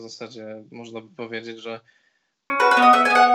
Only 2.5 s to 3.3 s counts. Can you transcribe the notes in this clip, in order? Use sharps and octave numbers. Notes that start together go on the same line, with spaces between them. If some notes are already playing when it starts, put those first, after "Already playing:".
Already playing: C#4
F#4 B4
B4
B3
D#5
B3 E5
G#5
B3 F#5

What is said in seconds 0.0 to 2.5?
W zasadzie można by powiedzieć, że